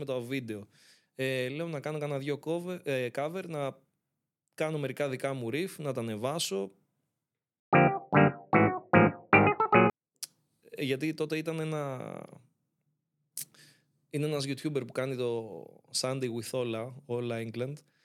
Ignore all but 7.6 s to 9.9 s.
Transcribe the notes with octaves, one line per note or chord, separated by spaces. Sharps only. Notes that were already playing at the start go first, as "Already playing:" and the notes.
F2 D3 F3 A#3 G4
F#2 D3 G3 A#3
A1 G#2 E3 F#4
A1 G#2 F3 A#3
G#1 G#2 D#3 G3 G4
G#4
A4
A#2 F#3 G#4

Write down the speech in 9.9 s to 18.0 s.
Ε, γιατί τότε ήταν ένα... Είναι ένας YouTuber που κάνει το Sunday with Ola, Ola England,